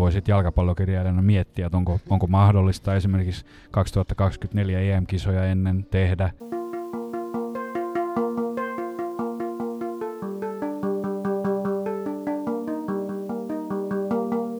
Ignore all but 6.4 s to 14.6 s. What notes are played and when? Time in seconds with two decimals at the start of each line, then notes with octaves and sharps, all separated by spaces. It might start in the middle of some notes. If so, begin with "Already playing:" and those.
Already playing: A#3
6.52 F4
6.73 F4
6.93 A#3
7.14 F4
7.34 A#3
7.55 C5
7.75 F4
7.95 F4
8.17 A#3
8.37 A#3
8.57 C5
8.78 F4
8.99 F4
9.19 A#3
9.40 F4
9.60 A#3
9.81 F4
10.01 A4
10.22 G3
10.42 A4
10.62 D4
10.83 G3
11.04 G3
11.25 G3
11.45 G3
11.65 G3
11.86 A4
12.06 D4
12.27 D4
12.47 A#3
12.68 D#4
12.88 G3
13.09 G3
13.29 A#3
13.50 D#4
13.71 G3
13.91 G3
14.11 A#3
14.32 A#3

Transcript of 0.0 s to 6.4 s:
voi sitten jalkapallokirjailijana miettiä, että onko, onko mahdollista esimerkiksi 2024 EM-kisoja ennen tehdä,